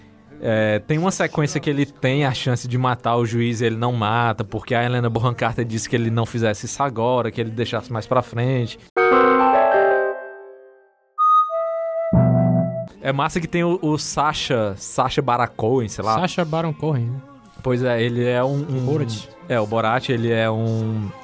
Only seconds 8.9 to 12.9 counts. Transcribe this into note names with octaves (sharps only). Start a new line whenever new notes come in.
F#4 A#4 F#5 D#6 G6 C#7
C4 B4 C5 C6 D6 E6
G5 A5 D6
A4 C#5 D5 E5 G5 G#5
G4 D#5 G6
C5
D#6
E5
B2 F3 G3